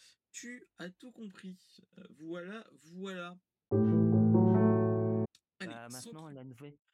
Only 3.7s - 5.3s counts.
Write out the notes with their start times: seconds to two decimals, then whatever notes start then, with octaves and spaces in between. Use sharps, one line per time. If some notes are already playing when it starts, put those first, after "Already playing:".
3.71 A2 G4
3.92 E3
4.12 A2
4.34 F#3
4.54 A3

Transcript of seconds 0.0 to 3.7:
tu as tout compris. voilà, voilà.